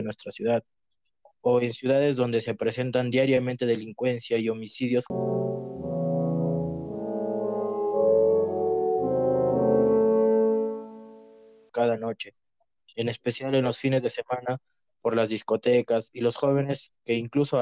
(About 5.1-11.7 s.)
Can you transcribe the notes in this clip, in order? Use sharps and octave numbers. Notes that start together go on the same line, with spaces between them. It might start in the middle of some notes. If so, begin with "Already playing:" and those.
Already playing: C3 F#3 A3
E2 C#3 E3
A2 G#3
G#4 C5
F#2 E3 G#3 A4 C#5
F#4 A4
E2 C3 D#3 F#3 C4
A3 C#4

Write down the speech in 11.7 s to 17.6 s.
cada noche, en especial en los fines de semana por las discotecas y los jóvenes que incluso